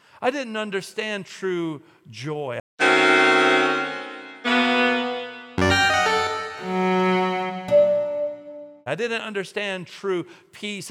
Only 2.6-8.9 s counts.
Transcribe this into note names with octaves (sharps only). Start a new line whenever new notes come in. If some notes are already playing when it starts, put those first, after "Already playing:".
D#3 A3 C4 C#4 F#4
B2 A#3 B3
F#2 D5
G5 F6 A#6
D#5 F#5
A4
F#3
D4